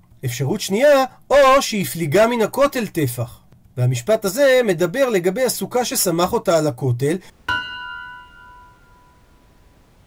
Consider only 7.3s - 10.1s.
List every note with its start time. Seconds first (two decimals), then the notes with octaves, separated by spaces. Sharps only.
7.48 B5 F6 F#6 F7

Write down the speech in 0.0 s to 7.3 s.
אפשרות שנייה, או שהפליגה מן הכותל טפח. והמשפט הזה מדבר לגבי הסוכה שסמך אותה על הכותל,